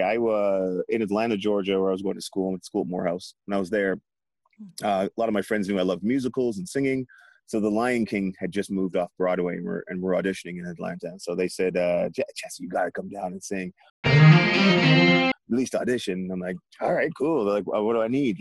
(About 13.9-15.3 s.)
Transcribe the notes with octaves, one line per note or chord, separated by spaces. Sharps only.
C3 A#3
D3
D#3 G#3
F3 A#3
F3 G#3
G3 C4
D#4
F3
A#3
D#3 C4
F3
F3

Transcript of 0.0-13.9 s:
I was in Atlanta, Georgia, where I was going to school. I went to school at Morehouse. When I was there, uh, a lot of my friends knew I loved musicals and singing. So The Lion King had just moved off Broadway and we're, and we're auditioning in Atlanta. And so they said, uh, Jesse, you got to come down and sing,